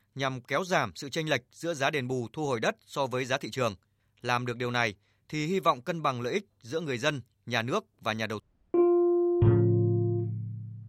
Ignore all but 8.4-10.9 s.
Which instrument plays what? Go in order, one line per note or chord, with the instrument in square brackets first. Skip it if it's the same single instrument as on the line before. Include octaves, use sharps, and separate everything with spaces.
[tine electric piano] F4
[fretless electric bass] A2 C#3 F3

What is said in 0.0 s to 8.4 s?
nhằm kéo giảm sự chênh lệch giữa giá đền bù thu hồi đất so với giá thị trường. Làm được điều này thì hy vọng cân bằng lợi ích giữa người dân, nhà nước và nhà đầu